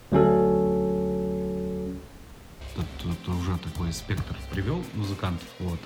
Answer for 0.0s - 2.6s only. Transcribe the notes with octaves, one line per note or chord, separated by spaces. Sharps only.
D2 F#3 C#4 A4